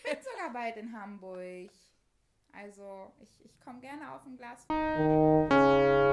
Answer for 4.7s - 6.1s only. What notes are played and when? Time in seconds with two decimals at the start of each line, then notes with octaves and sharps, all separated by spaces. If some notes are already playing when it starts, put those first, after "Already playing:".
Already playing: D#4
4.97 D#3
5.51 C#3 C#4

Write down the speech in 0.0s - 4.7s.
bin sogar bald in Hamburg. Also, ich, ich komme gerne auf ein Glas